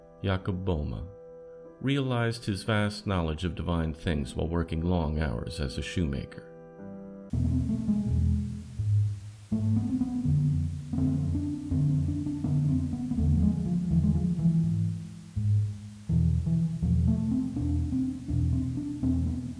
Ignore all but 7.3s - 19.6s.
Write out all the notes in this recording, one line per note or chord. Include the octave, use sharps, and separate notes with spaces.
E2 B2 B3
B3
C4
A3
G#3
E2 B2
G#2
G#2 A3
B3
C4
B3
F2 D3
B3
F2 D3 C4
D4
F2 D3 C4
C4
D4
D4
F2 D3 B3
C4
B3
B3
E2 D3 A3
F3
G#3
F3
E2 D3 E3
G#3
F3
E3
G#2
G#2
E2 B2 E3
E3
E2 B2 F3
A3
C4
E2 B2 D4
C4
E2 B2 D4
C4
D4
E2 B2 C4
B3